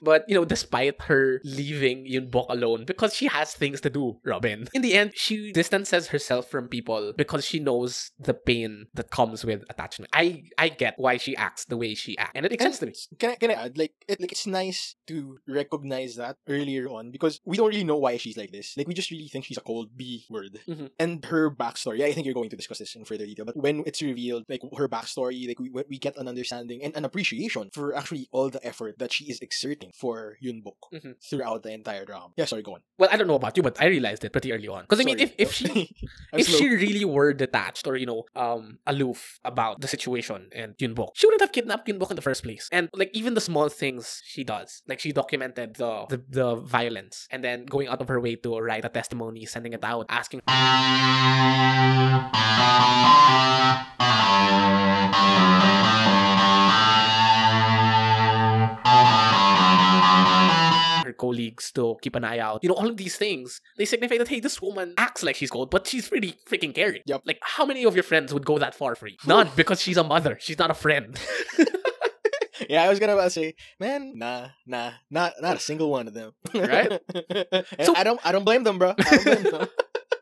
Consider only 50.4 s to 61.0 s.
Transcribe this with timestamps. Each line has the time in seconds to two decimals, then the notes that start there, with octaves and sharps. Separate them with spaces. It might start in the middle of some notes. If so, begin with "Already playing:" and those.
50.48 C3
52.34 A2
52.57 B2
52.80 B2
53.03 D3
53.27 C3
54.00 B2
54.10 A2
54.19 G2
55.13 G2
55.36 F#2
55.60 G2
55.83 A2
56.06 G2
56.37 G2
56.68 A2
58.85 B2
59.05 B2
59.09 A2
59.32 G2
59.55 F#2
59.78 F#2
60.02 F#2
60.25 F#2
60.48 E3
60.71 E3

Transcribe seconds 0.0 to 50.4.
But you know, despite her leaving Yun Bok alone because she has things to do, Robin. In the end, she distances herself from people because she knows the pain that comes with attachment. I I get why she acts the way she acts, and it makes And- sense to me. Can I, can I add, like, it, like, it's nice to recognize that earlier on because we don't really know why she's like this. Like, we just really think she's a cold B word. Mhm. And her backstory, I think you're going to discuss this in further detail, but when it's revealed, like, her backstory, like, we, we get an understanding and an appreciation for actually all the effort that she is exerting for Yunbok Mhm. throughout the entire drama. Yeah, sorry, go on. Well, I don't know about you, but I realized it pretty early on. Because I mean, Sorry. if if she if slow. she really were detached or you know um aloof about the situation and Yunbok, she wouldn't have kidnapped Yunbok in the first place. And like even the small things she does, like she documented the, the the violence and then going out of her way to write a testimony, sending it out, asking